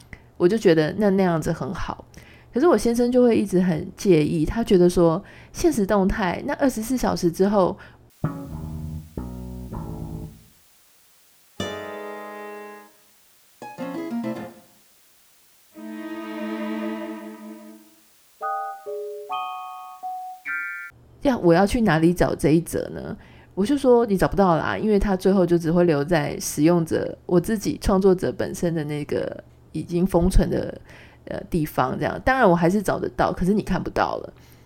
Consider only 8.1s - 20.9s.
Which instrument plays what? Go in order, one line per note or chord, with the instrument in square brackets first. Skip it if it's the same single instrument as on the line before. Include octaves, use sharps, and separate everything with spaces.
[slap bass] C#3 E3 F#3 C#4
F1 D#2
B1
D#1 A1 F2
[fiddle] G#3 [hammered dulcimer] D#4 B4 F5 [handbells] G#4 A4 E5 [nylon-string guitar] D5
[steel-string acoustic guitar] G#5
F3 C4 C#4
E4 G#4
A#3
C3 A3 C4 D4 E4
F2 G#2 F4
[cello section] A3 D#4 E4
[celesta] A4 D#5 F5 G5 D#6 F#6
G#4 D5
F#5 A5 C#6 D#6 D#7 G7
F#5
F6 G6 A6 B6 C#7 D7